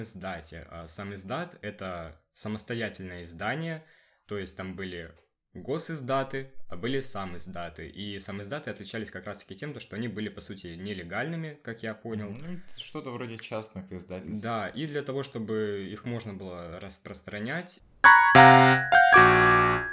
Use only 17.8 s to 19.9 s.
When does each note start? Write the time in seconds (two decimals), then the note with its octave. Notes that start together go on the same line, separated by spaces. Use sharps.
18.04 A#5 B5 C#6 F#6 G#6
18.35 C3 F5 F#5 A#5 A#6
18.92 F5 F#5 G6
19.13 A#1 F#4 D6 G#6